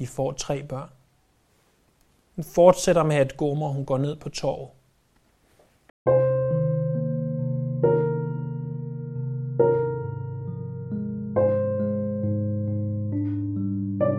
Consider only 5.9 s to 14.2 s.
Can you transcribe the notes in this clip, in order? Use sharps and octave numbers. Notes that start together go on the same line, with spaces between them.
C3 C5
D#3
A#3
C3
D#3 A#4
D#3
D#3
C3
G#2 A#4
G#2
F3
G#3
G#2 C5
G#3
G#2
G#2
D4
G3
C3 D5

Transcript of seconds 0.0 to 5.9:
de får tre børn? Hun fortsætter med, at Gomer hun går ned på torvet.